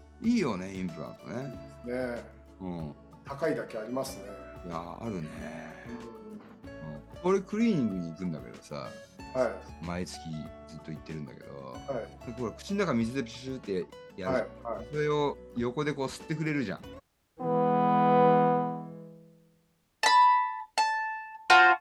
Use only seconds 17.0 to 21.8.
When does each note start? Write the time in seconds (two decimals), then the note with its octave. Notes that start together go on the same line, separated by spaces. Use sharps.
17.41 E3 G#3 B3
20.03 A5 B5
20.78 A5
21.50 F4 F#4 C5 A5